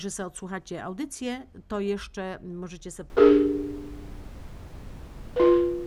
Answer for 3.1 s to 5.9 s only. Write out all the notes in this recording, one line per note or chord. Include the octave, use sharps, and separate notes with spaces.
D4 G4 G#4 A#4
F4 B4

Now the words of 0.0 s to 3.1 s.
że sobie odsłuchacie audycję, to jeszcze możecie sobie